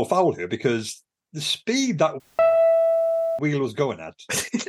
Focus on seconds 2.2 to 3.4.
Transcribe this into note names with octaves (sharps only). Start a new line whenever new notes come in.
E5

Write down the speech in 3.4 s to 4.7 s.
wheel was going at,